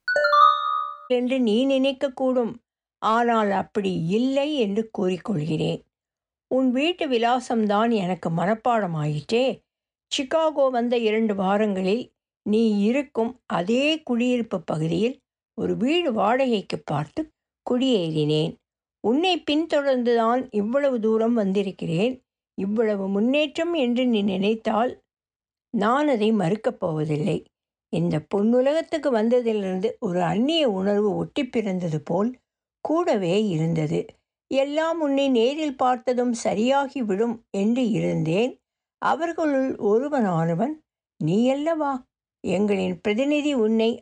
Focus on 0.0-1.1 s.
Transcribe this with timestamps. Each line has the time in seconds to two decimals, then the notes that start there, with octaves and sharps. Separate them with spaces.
0.08 F#6
0.16 D5
0.24 F6
0.32 D6
0.41 D#6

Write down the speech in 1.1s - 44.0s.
என்று நீ நினைக்கக்கூடும். ஆனால் அப்படி இல்லை என்று கூறிக்கொள்கிறேன். உன் வீட்டு விலாசம்தான் எனக்கு மனப்பாடமாயிற்றே. சிகாகோ வந்த இரண்டு வாரங்களில் நீ இருக்கும் அதே குடியிருப்பு பகுதியில் ஒரு வீடு வாடகைக்கு பார்த்து குடியேறினேன். உன்னை பின்தொடர்ந்துதான் இவ்வளவு தூரம் வந்திருக்கிறேன். இவ்வளவு முன்னேற்றம் என்று நீ நினைத்தால் நான் அதை மறுக்கப் போவதில்லை. இந்த பொன்னுலகத்துக்கு வந்ததிலிருந்து ஒரு அந்நிய உணர்வு ஒட்டி பிறந்தது போல் கூடவே இருந்தது. எல்லாம் உன்னை நேரில் பார்த்ததும் சரியாகிவிடும் என்று இருந்தேன். அவர்களுள் ஒருவனானவன் நீ அல்லவா? எங்களின் பிரதிநிதி உன்னை